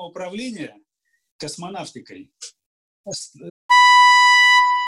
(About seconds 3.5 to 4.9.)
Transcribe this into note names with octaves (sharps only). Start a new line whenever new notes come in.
B5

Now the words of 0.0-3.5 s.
управления космонавтикой, э,